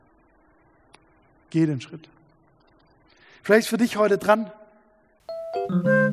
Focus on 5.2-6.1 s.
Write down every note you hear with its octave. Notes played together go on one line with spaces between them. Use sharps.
E5
G4 B4 F5
F3 F#3
D3 G#3 C5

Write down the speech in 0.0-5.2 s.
Geh den Schritt. Vielleicht ist für dich heute dran,